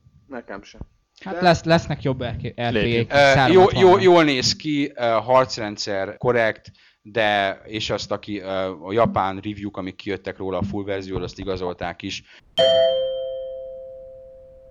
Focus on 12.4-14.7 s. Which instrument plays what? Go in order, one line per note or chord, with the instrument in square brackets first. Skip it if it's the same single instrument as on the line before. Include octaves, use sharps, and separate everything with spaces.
[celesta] C5 E5 G7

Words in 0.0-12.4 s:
Nekem sem. Hát De- lesz, lesznek jobb RPG-k. Lépjük. Uh, jó, jó, jól néz ki, uh, harcrendszer korrekt, de és azt, aki uh, a japán review amik kijöttek róla a full verzióról, azt igazolták is,